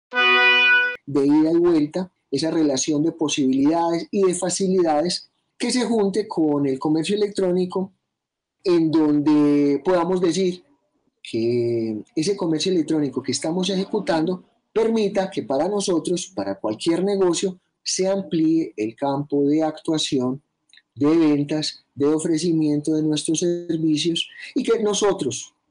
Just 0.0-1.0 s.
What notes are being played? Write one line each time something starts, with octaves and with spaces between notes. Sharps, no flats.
B3 F#4 B4